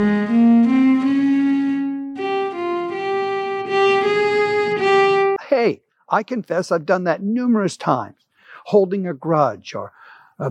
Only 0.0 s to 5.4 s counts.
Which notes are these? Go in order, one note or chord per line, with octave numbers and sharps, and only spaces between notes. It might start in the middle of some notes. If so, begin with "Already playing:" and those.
Already playing: G#3
A#3
C4
C#4
G4
F4
G4
G4
G#4
G4